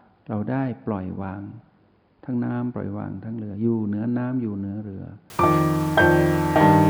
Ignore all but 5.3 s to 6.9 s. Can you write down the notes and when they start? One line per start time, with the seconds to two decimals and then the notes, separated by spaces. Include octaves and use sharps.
5.39 F2 D6
5.43 D#3
5.97 F2 D#3 G6
6.56 G2 D#3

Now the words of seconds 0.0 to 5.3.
เราได้ปล่อยวางทั้งน้ำปล่อยวางทั้งเรือ อยู่เหนือน้ำอยู่เหนือเรือ